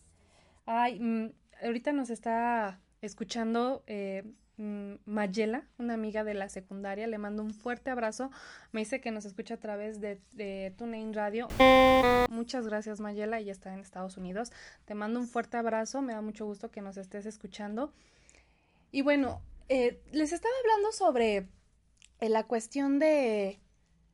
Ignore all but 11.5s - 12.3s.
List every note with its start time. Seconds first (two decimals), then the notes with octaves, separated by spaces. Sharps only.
11.60 C4
12.03 B3